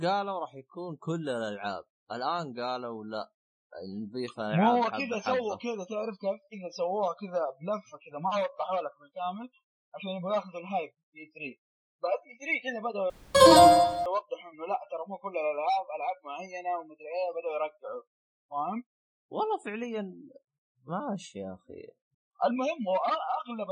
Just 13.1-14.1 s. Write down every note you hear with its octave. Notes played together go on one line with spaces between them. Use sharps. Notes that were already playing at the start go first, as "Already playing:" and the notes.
C#5
C5
E4
D#4
F5